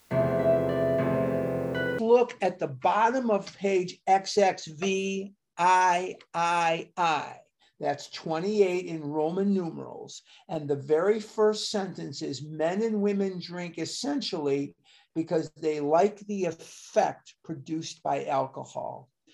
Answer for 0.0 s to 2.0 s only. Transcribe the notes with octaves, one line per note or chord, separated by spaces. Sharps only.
F1 E2 C3 E5
E5
D5
F1 E2 C3
B4